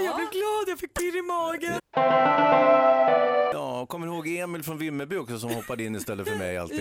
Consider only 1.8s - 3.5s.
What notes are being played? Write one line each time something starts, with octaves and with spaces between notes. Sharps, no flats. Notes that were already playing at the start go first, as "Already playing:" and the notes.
C4 E5
C4
D4
D4
C4
B3 D5